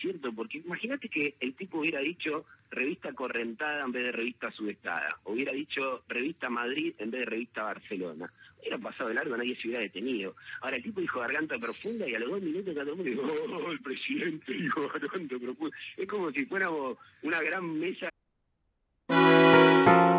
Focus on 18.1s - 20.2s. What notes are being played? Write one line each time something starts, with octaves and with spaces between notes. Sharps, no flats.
E3 C#4 F#4 B4
A#4
F3 A4 A#4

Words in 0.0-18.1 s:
cierto? Porque imagínate que el tipo hubiera dicho revista Correntada en vez de revista Sudestada, hubiera dicho revista Madrid en vez de revista Barcelona, Hubiera pasado de largo, nadie se hubiera detenido. Ahora el tipo dijo garganta profunda y a los dos minutos cada uno dijo, oh, el presidente dijo garganta profunda. Es como si fuéramos una gran mesa